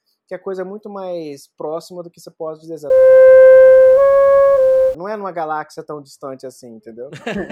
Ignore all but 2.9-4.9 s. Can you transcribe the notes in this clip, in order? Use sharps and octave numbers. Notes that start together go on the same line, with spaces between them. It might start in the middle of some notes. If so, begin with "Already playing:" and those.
Already playing: C5
C#5
C5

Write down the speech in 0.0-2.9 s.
que a coisa é muito mais próxima do que você pode dizer.